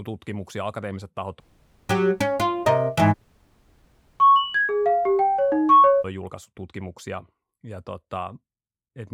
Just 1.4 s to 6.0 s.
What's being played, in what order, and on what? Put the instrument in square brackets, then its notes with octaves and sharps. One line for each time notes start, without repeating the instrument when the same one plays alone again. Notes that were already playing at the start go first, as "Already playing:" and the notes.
[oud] F#3 G4
C#4
F4
C3 A#4 D#5
G#2 E3
[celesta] C#6
F#7
G#6
G#4
F5
G4
G5
C#5
D#4
C#6
C#5